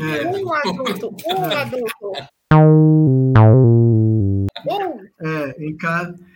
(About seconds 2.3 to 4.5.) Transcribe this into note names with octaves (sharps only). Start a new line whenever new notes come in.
D#3
C3
A2
C3
A#2
A2
G2